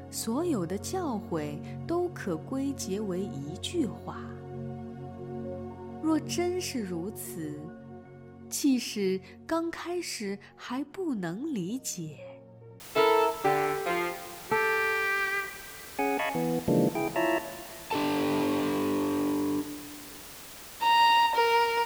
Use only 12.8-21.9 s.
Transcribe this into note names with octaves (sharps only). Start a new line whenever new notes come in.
E4 A4 A#4
D3 G4
F3
G4 A4
C#4 G#4 F#5 G#5
D#5 F5 G#5 A5 B5 C#6
E3 B3
C#3 E3 F3 G#3 A#3 D4
E4 G#4 G5
E4 F4 C#5 E5 A5 A#5
D4 G4 A4 A5
A#5
A#4